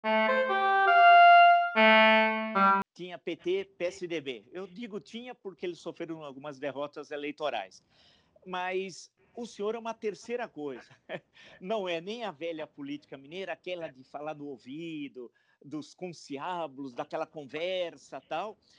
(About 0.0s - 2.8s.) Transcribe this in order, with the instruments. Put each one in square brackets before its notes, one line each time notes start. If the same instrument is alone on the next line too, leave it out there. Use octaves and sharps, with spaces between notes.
[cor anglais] A3
C5
G4
F5
A3
G3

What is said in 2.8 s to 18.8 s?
tinha PT, PSDB. Eu digo tinha porque eles sofreram algumas derrotas eleitorais. Mas o senhor é uma terceira coisa. Não é nem a velha política mineira, aquela de falar no ouvido, dos conciábulos, daquela conversa tal,